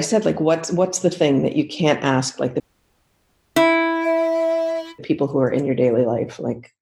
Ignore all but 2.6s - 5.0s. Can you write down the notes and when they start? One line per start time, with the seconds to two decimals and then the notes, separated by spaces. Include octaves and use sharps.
3.56 E4
4.05 E5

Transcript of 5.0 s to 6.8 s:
people who are in your daily life, like